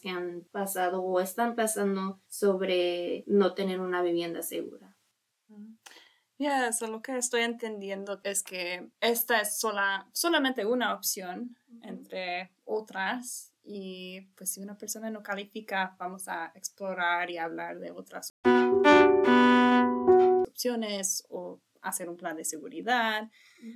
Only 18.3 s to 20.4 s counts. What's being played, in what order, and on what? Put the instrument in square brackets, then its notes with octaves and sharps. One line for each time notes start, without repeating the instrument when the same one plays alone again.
[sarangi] B3 [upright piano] F#4
[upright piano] G4
[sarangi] D4
[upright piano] F#4
G4
[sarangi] B3
[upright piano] F#4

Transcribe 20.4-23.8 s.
opciones o hacer un plan de seguridad.